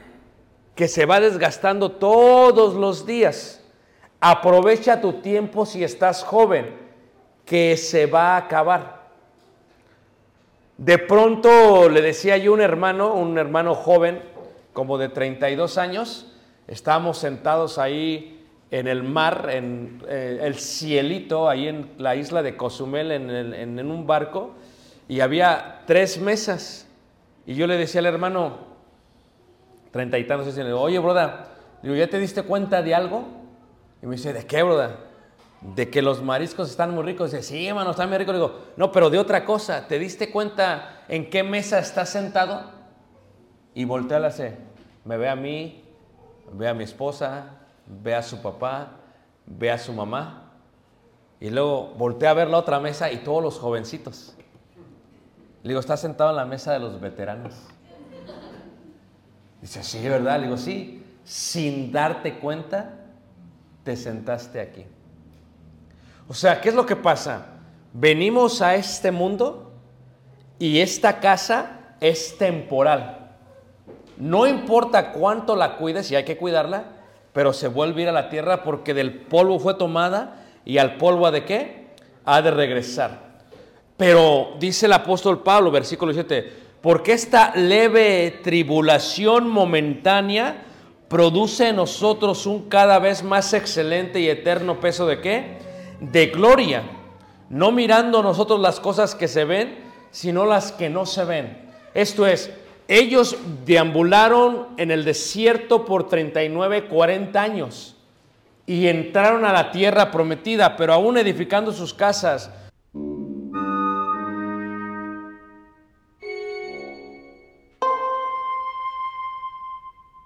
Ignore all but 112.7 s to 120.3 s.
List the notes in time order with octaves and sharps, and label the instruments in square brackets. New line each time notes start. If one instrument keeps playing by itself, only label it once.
[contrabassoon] D2
C#2
[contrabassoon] G2 [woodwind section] B4 A5 D#6
[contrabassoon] G#2 [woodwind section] D#4
[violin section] F#4 C#7 [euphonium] G#4
[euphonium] C#2
[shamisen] C5 [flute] C6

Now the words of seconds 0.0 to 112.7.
que se va desgastando todos los días. Aprovecha tu tiempo si estás joven, que se va a acabar. De pronto le decía yo a un hermano, un hermano joven, como de 32 años, estábamos sentados ahí en el mar, en eh, el cielito, ahí en la isla de Cozumel, en, en- un barco, y había tres mesas. Y yo le decía al hermano, treinta y tantos, y le digo, oye, broda, digo, ¿ya te diste cuenta de algo? Y me dice, ¿de qué, broda? De que los mariscos están muy ricos. Dice, sí, hermano, están muy ricos. Le digo, no, pero de otra cosa. ¿Te diste cuenta en qué mesa estás sentado? Y voltea a la. Me ve a mí, ve a mi esposa, ve a su papá, ve a su mamá. Y luego voltea a ver la otra mesa y todos los jovencitos. Le digo, está sentado en la mesa de los veteranos. Dice, sí, ¿verdad? Le digo, sí. Sin darte cuenta, te sentaste aquí. O sea, ¿qué es lo que pasa? Venimos a este mundo y esta casa es temporal. No importa cuánto la cuides, y hay que cuidarla, pero se vuelve a ir a la tierra porque del polvo fue tomada y al polvo ¿ha de qué? Ha de regresar. Pero dice el apóstol Pablo, versículo 7, porque esta leve tribulación momentánea produce en nosotros un cada vez más excelente y eterno peso de qué? De gloria, no mirando nosotros las cosas que se ven, sino las que no se ven. Esto es, ellos deambularon en el desierto por 39, 40 años y entraron a la tierra prometida, pero aún edificando sus casas